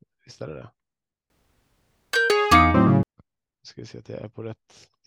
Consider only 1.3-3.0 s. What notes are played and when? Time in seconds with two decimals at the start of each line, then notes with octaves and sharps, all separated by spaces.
2.13 A#4 G6
2.30 G#4 C#5
2.51 E2 D#4 F5 D6 C#7
2.74 A2 F#3 C4
2.87 C#3